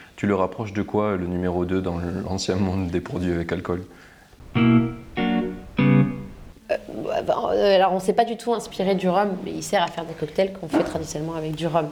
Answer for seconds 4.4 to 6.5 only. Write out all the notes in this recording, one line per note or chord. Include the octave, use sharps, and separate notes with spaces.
B2 A#3 E4
F#3 A#3 D4 F#4
C#3 G3 B3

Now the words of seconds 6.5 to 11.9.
Alors, on ne s'est pas du tout inspiré du rhum, mais il sert à faire des cocktails qu'on fait traditionnellement avec du rhum.